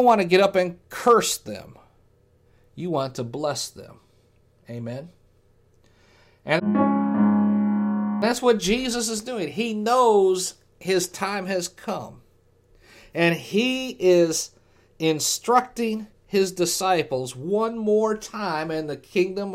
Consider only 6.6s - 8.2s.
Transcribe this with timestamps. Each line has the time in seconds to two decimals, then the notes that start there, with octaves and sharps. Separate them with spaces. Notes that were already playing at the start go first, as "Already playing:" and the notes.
Already playing: G#2 F3
6.75 C#4
7.14 G#2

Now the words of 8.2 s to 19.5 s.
that's what Jesus is doing. He knows his time has come. And he is instructing his disciples one more time in the kingdom